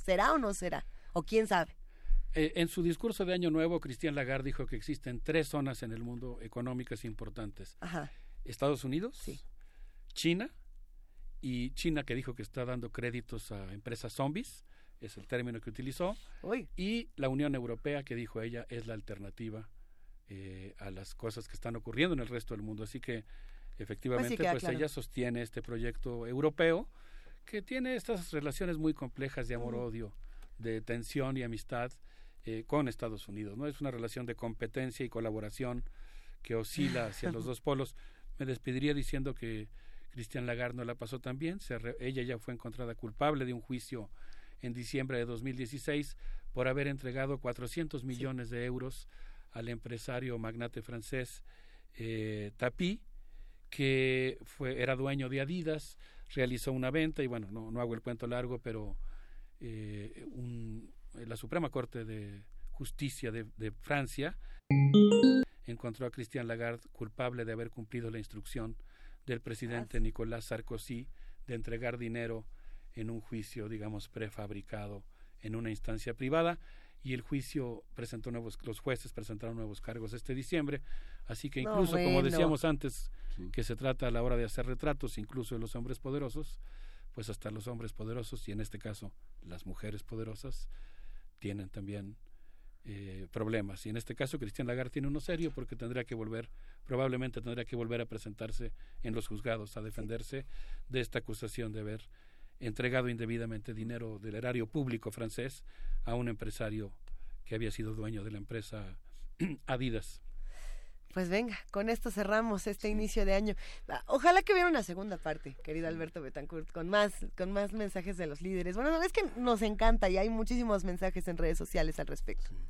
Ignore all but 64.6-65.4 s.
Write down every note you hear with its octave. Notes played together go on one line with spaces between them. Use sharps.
C#3
G#3
A#4
C4